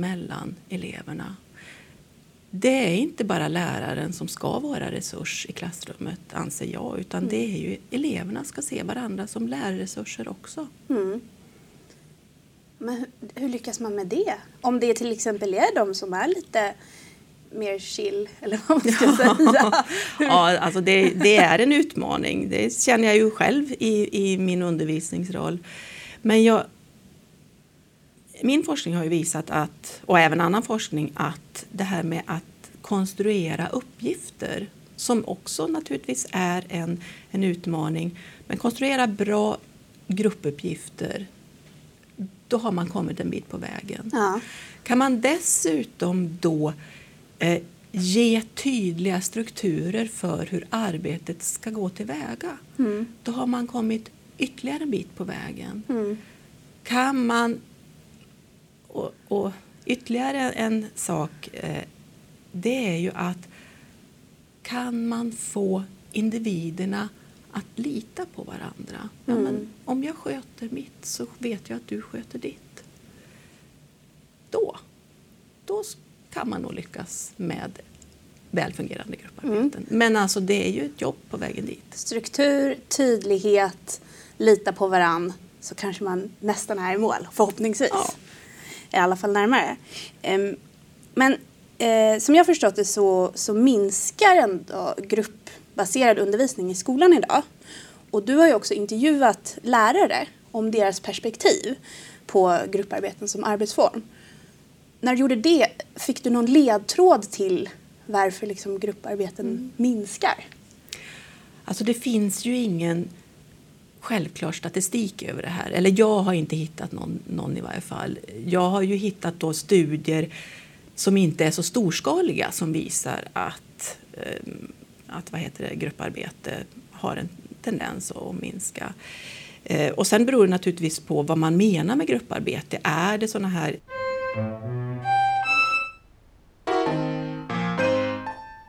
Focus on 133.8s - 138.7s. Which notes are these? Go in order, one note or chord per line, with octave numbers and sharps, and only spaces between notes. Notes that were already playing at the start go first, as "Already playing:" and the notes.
C5
A2
B2
G5
E6
E4 F#4 G4 A#4
D#3 C4 A5
A#2 F3
G#2 C4 C5 G6 D#7
A5